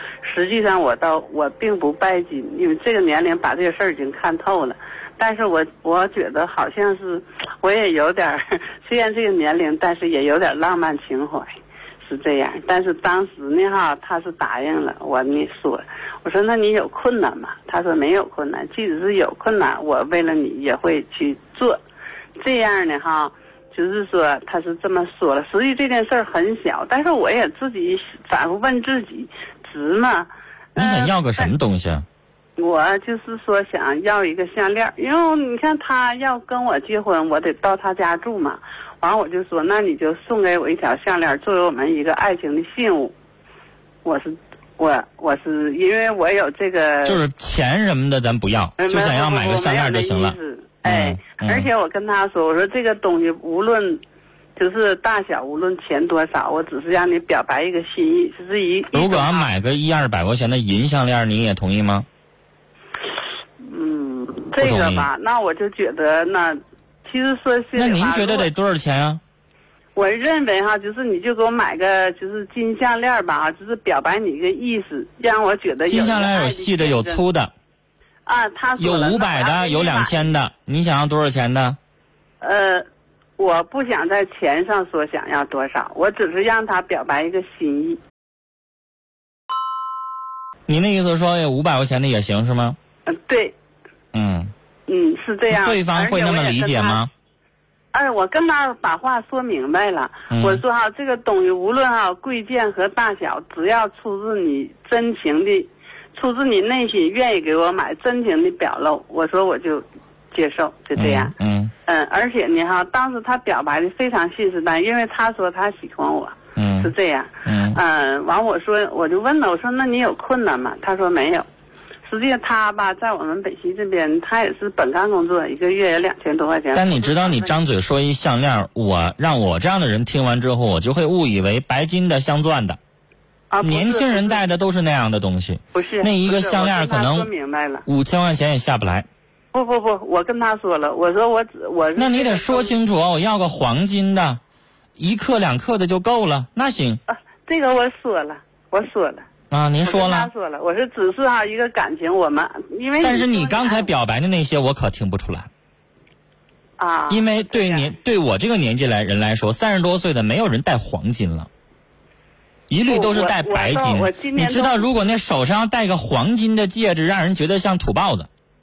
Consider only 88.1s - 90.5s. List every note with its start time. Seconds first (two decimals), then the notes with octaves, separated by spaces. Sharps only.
89.49 C6 E6